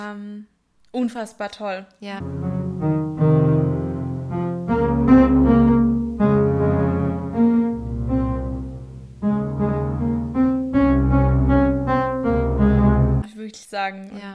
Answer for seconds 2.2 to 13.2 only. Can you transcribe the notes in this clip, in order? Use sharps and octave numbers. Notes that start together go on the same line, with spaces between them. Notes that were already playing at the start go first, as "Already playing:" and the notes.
Already playing: F2 C#3
F#3
D#3
F2 C3 D#3
F3
C#2 C#3 A#3
C4
A#3
F2 C#3 G#3
G#3
A#3
C2 A#2
C4
D#2 C#3 G#3
G#3
A#3
C4
C2 C3 C#4
C#4
C#4
C4
C#2 C3 A#3
G#3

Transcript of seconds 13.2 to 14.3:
muss ich wirklich sagen. Ja.